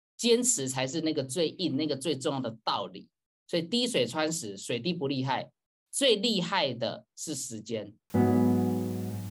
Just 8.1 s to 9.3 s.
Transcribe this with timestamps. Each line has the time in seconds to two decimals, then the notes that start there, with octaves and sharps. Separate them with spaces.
8.14 G#2 F#3 B3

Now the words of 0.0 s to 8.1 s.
坚持才是那个最硬、那个最重要的道理。所以滴水穿石，水滴不厉害，最厉害的是时间。